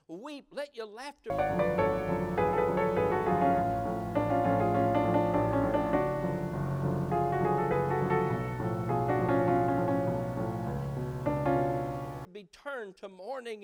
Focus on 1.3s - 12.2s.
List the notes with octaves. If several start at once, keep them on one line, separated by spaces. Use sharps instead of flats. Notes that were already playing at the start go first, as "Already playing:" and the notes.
Already playing: G#1 C#5 F5
D5 F#5
F#2 D3 F3
B4 D5
G#1 A4 C#5
F#2 D3 F3
G#1 G#4 B4
A4
G#4 B4
F#2 D3 F3
A4 C#5
G#1 G#4 B4
F#4 A4
F#2 D3 F3 F4 G#4
C#4 F4
A1
A2 F3
A1 D4
C#4 F4
A2 F3 C#4 F4
F4 G#4
A1 C#4 F4
D4
A2 F3
D4
A1 D4
C#4
A2 F3
D4
F#1 D4 F#4
F#2 D3 F3
F#1
F#2 D3 F3
F#1 F4 G#4
F#4
F#2 D3 F3 G#4
A4
F#1 G#4 B4
F#4 A4
F#2 D3 F3
F#4 A4
B1
A2 F3
B1 F4 G#4
D4 F#4
A2 F3
C#4 F4
B1 C#4 F4
C#4
A2 F3
C#4
B1
A2 F3
C#2
B2
C#2 D4
C#4 F4
B2